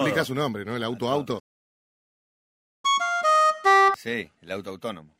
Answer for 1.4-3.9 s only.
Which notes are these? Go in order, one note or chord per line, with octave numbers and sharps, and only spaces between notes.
C#6
F5
D#5
G4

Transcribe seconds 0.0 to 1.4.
duplica su nombre, ¿no? El auto-auto.